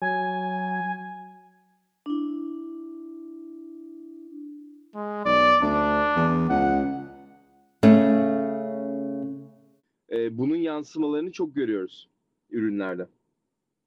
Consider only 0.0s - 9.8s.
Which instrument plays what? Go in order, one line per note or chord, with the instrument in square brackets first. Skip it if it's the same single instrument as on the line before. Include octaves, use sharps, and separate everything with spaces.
[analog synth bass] F#3 [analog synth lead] G#5
[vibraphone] D4 E4
[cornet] G#3
[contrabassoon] B1 [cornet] D5
[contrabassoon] D2 [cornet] D4
[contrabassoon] E2
[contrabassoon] C#2 [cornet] F#5
[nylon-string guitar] C#3 A3 C#4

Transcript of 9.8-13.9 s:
e, bunun yansımalarını çok görüyoruz ürünlerde.